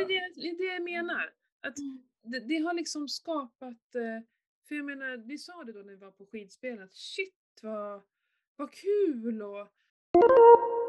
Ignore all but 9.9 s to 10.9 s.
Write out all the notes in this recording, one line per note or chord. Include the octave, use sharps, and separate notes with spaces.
F4
A#4
C5
A#4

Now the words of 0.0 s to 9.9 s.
det är det, det, jag menar. Att Mm. det, det har liksom skapat, eh, för jag menar, vi sa det då när vi var på skidspel, att shit vad, vad kul och,